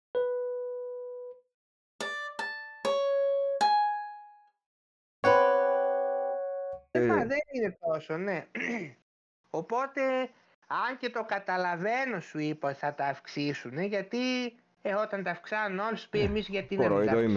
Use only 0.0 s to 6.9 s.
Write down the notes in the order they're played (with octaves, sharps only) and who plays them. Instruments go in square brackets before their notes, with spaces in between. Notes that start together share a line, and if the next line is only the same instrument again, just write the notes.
[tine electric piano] B4
[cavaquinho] D5
A5
C#5
G#5
[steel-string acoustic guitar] C4 G4 B4 [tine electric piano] C#5 F#5